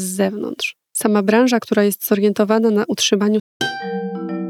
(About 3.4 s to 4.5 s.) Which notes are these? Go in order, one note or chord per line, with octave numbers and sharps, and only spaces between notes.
G5
F#3 G3 A#4
B3 E4
F#3 E4 D5